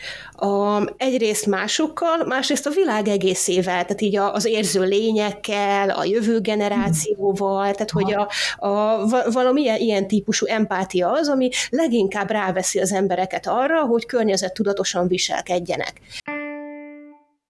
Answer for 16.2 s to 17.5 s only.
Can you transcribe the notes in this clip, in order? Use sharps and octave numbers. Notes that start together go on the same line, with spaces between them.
D4